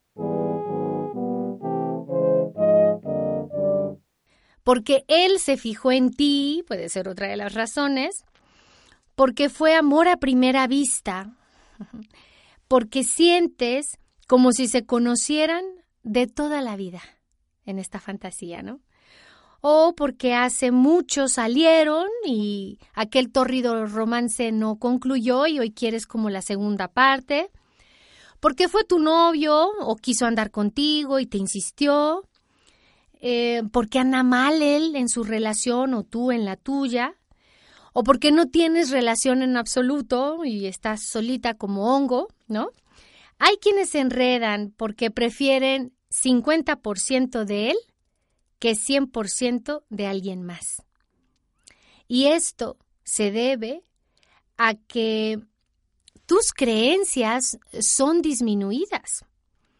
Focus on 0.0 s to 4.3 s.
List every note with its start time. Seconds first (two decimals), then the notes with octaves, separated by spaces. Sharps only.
0.17 G#2 E3 G3 B3 G#4
0.65 G#2 D#3 F#3 B3
1.13 A#2 G3 B3
1.61 C3 E3 A3 C4 G4
2.08 C#3 E3 G#3 C5
2.56 G#2 F3 G#3 D#5
3.04 F2 D3 G3 A#3 D#5
3.51 F#2 D3 G3 D5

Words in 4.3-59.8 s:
porque él se fijó en ti, puede ser otra de las razones, porque fue amor a primera vista, porque sientes como si se conocieran de toda la vida en esta fantasía, ¿no? o porque hace mucho salieron y aquel torrido romance no concluyó y hoy quieres como la segunda parte, porque fue tu novio o quiso andar contigo y te insistió, eh, porque anda mal él en su relación o tú en la tuya, o porque no tienes relación en absoluto y estás solita como hongo, ¿no? Hay quienes se enredan porque prefieren 50% de él que 100% de alguien más. Y esto se debe a que tus creencias son disminuidas,